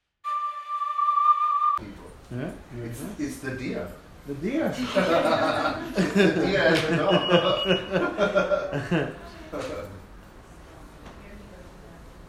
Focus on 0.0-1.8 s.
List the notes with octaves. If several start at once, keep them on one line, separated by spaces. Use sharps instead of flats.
D6